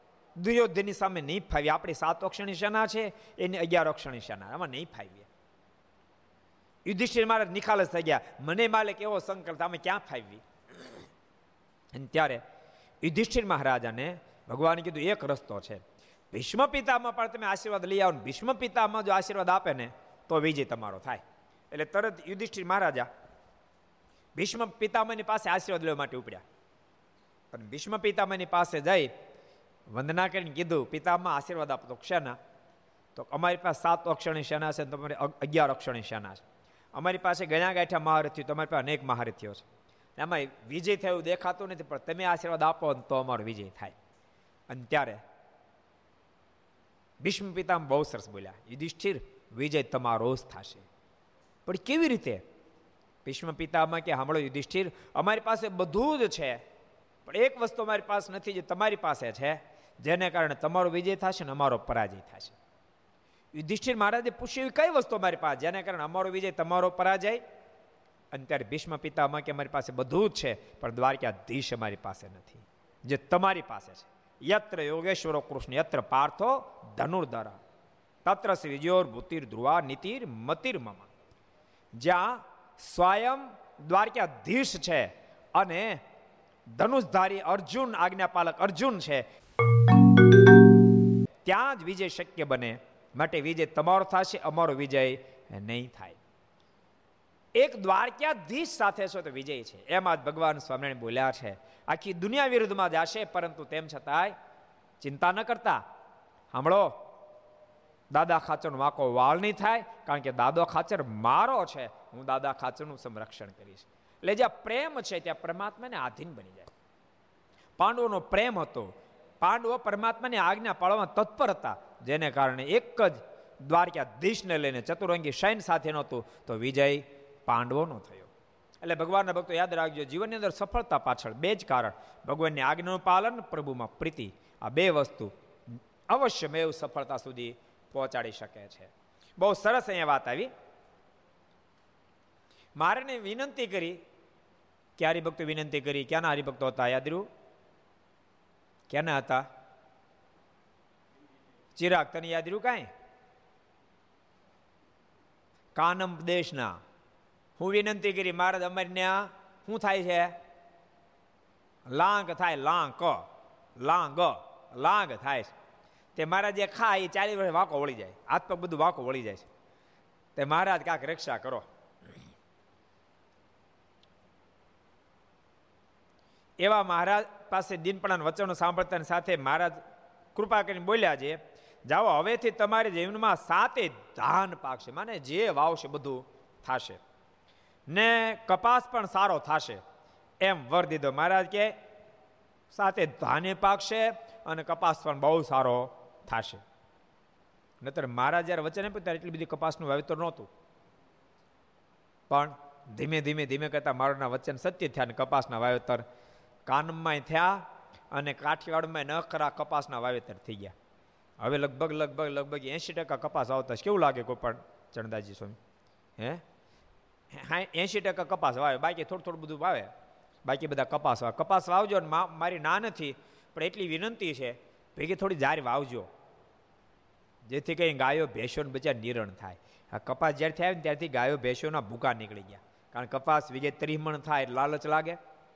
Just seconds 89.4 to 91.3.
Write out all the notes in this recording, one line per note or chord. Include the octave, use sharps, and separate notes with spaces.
A#2
F#3 A#3 C#4
A#2 F#4
G4
F#3 A#3 C#4 G4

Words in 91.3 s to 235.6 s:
ત્યાં જ વિજય શક્ય બને. માટે વિજય તમારો થશે, અમારો વિજય નહીં થાય. એક દ્વારકાધીશ સાથે છો તો વિજય છે. એમાં જ ભગવાન સ્વામિનારાયણ બોલ્યા છે. આખી દુનિયા વિરુદ્ધમાં જશે, પરંતુ તેમ છતાંય ચિંતા ન કરતા. સાંભળો દાદા ખાચરનો વાંકો વાળ નહીં થાય, કારણ કે દાદો ખાચર મારો છે. હું દાદા ખાચરનું સંરક્ષણ કરીશ. એટલે જ્યાં પ્રેમ છે, ત્યાં પરમાત્માને આધીન બની જાય. પાંડવોનો પ્રેમ હતો. પાંડવો પરમાત્માની આજ્ઞા પાળવામાં તત્પર હતા, જેને કારણે એક જ દ્વારકાધીશને લઈને ચતુરંગી સૈન સાથે નહોતું, તો વિજય પાંડવોનો થયો. એટલે ભગવાનના ભક્તો યાદ રાખજો, જીવનની અંદર સફળતા પાછળ બે જ કારણ. ભગવાનની આજ્ઞાનું પાલન, પ્રભુમાં પ્રીતિ. આ બે વસ્તુ અવશ્ય મેવ સફળતા સુધી પહોંચાડી શકે છે. બહુ સરસ અહીંયા વાત આવી. મારે વિનંતી કરી કે હરિભક્તો વિનંતી કરી, ક્યાંના હરિભક્તો હતા, યાદ રહ્યું? ક્યાંના હતા? ચિરાગ, તને યાદ રહ્યું કાંઈ? કાનમ દેશના હું વિનંતી કરી, મહારાજ અમારી ત્યાં શું થાય છે? લાંગ થાય, લાંગ, ક, લાંગ લાંગ થાય છે. તે મહારાજ જે ખા, એ ચાલીસ વર્ષે વાંકો વળી જાય. હાથ પગ બધું વાંકો વળી જાય છે. તે મહારાજ કાંક રક્ષા કરો. એવા મહારાજ પાસે દિનપણાના વચનો સાંભળતાની સાથે મહારાજ કૃપા કરીને બોલ્યા છે, જાઓ, હવેથી તમારી જીવનમાં સાતે ધાન પાકશે. માને જે વાવશે બધું થશે. ને કપાસ પણ સારો થશે. એમ વર દીધો. મહારાજ કે સાથે ધાને પાકશે અને કપાસ પણ બહુ સારો થશે. નતર મહારાજ જ્યારે વચન આપ્યું ત્યારે એટલી બધી કપાસનું વાવેતર નહોતું. પણ ધીમે ધીમે ધીમે કરતાં મારાના વચન સત્ય થયા અને કપાસના વાવેતર કાનમમાં થયા અને કાઠિયાવાડમાં ખરા કપાસના વાવેતર થઈ ગયા. હવે લગભગ લગભગ લગભગ એંશી ટકા કપાસ આવતા કેવું લાગે કોઈ પણ ચણદાજી સ્વામી? હે? હા, એંશી ટકા કપાસ વાવે. બાકી થોડું થોડું બધું વાવે. બાકી બધા કપાસ વાવે. કપાસ વાવજો ને મારી ના નથી, પણ એટલી વિનંતી છે, ભેગી થોડી જાર વાવજો. જેથી કંઈ ગાયો ભેંસોને બચાર નિરણ થાય. આ કપાસ જ્યારે થાય ને ત્યારથી ગાયો ભેંસોના ભૂકા નીકળી ગયા. કારણ કપાસ વિગે ત્રીમણ થાય લાલચ લાગે.